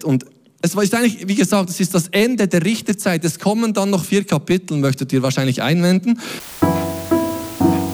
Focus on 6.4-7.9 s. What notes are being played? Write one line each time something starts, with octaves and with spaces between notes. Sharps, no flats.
F#2 E3 E4
E4
F#2 E3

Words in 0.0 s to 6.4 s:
Und es ist eigentlich, wie gesagt, es ist das Ende der Richterzeit. Es kommen dann noch vier Kapitel, möchtet ihr wahrscheinlich einwenden.